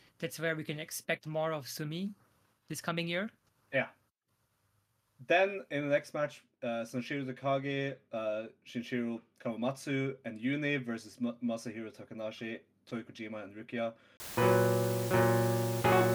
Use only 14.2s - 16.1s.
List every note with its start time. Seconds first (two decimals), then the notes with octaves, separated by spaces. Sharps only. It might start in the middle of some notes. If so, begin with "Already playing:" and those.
14.37 A#2 F#3 B4
15.11 A#2 F#3
15.84 A#2 F#3 G#4
15.92 F#4